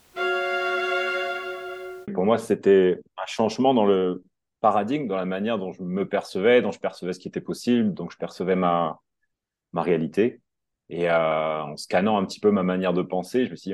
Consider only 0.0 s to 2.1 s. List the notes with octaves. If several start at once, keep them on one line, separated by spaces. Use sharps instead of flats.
F#4 C#5 F5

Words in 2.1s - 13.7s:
pour moi, c'était un changement dans le paradigme, dans la manière dont je me percevais, dont je percevais ce qui était possible, dont je percevais ma, réalité. Et euh, en scannant un petit peu ma manière de penser, je me suis dit,